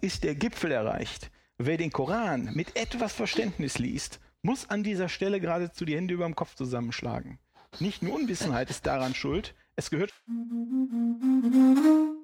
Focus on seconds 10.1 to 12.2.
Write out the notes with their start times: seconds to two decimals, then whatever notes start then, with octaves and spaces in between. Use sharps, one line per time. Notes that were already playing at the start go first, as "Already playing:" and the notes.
10.28 A#3
10.49 A#3
10.69 C4
10.90 A#3
11.21 C4
11.42 A#3
11.51 C4
11.75 C#4
11.82 D#4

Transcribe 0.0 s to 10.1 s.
ist der Gipfel erreicht. Wer den Koran mit etwas Verständnis liest, muss an dieser Stelle geradezu die Hände über dem Kopf zusammenschlagen. Nicht nur Unwissenheit ist daran schuld, es gehört